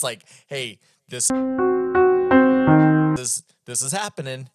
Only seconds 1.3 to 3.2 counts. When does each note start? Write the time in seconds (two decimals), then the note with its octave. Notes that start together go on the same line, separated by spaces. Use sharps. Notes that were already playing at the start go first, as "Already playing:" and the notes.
Already playing: C4
1.58 F#4
1.95 F#4
2.31 C4
2.67 D#3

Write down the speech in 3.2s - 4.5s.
is this is happening.